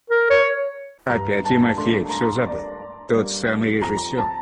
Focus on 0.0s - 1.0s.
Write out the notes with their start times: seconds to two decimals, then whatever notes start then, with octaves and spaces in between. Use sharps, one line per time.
0.10 A#4
0.30 C#5